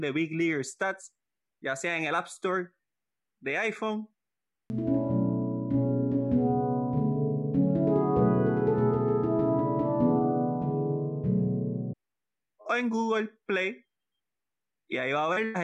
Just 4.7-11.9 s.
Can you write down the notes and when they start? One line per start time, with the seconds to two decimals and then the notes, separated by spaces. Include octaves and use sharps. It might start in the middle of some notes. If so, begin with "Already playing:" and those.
Already playing: B2 A3
4.78 E4
4.87 C#4
4.94 D4
5.10 B2 F#3 A3
5.71 B2 G#3 C#4
6.12 C#4
6.31 C#3 G#3 B3
6.93 D3 A3
7.54 D3 F#3 A3 C#4
7.75 E4
7.87 G#4
7.96 F#4
8.16 B2 F#3 A3 B4
8.46 A4
8.57 G#4
8.67 A4
8.77 B2 A3 G#4
8.93 A4
9.08 G#4
9.23 E4
9.39 C#3 G#3 E4
9.59 D4
9.79 D4
10.00 C#3 E3 G#3 B3
10.61 D3 G#3
11.24 B2 F#3 A3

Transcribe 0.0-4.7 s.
de Big Leaguer Stats ya sea en el App Store de iPhone